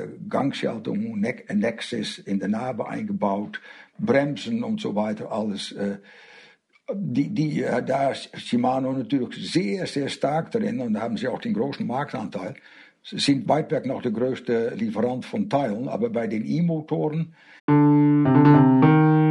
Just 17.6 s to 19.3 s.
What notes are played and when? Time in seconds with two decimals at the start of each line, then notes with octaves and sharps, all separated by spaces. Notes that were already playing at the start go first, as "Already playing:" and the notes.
17.68 D3
18.25 C3
18.35 D3
18.45 D3
18.54 C3
18.82 D#3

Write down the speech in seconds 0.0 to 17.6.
Gangschaltung, ne Nexus in der Narbe eingebaut, Bremsen und so weiter, alles. Die, die, äh, da ist Shimano natürlich sehr, sehr stark drin und da haben sie auch den großen Marktanteil. Sie sind weit weg noch der größte Lieferant von Teilen, aber bei den E-Motoren